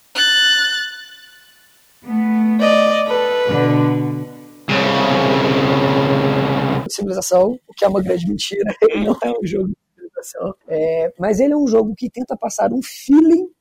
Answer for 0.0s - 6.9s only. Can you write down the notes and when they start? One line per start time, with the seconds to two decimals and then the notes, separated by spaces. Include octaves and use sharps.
0.15 F#6 A6
2.05 A3 B3
2.60 D5 D#5
3.07 A4 B4
3.47 B2 D3
4.70 C2 C#3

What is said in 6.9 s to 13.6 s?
de civilização, o que é uma grande mentira, ele não é um jogo de civilização. É, mas ele é um jogo que tenta passar um feeling